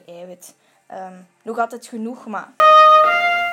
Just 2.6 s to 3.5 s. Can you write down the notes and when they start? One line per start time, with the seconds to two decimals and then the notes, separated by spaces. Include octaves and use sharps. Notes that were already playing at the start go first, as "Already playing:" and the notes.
Already playing: D#5
3.07 F5